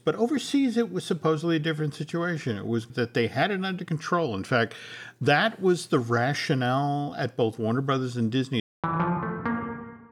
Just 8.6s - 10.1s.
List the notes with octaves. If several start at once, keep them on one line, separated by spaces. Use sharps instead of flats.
E3
F3
A3
A#3